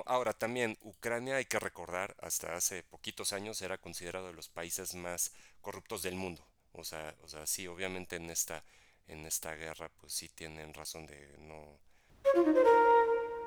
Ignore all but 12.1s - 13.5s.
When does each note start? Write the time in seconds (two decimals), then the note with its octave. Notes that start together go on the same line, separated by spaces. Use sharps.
12.25 C#5
12.35 F4
12.45 D#4
12.55 C5
12.64 A#4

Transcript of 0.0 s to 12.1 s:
Ahora también Ucrania hay que recordar, hasta hace poquitos años era considerado de los países más corruptos del mundo. O sea, o sea sí, obviamente en esta, en esta guerra pues sí tienen razón de no,